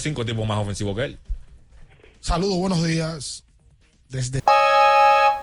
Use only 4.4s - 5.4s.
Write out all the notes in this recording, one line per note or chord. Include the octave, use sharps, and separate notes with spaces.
C#5 D#5 G#5 E6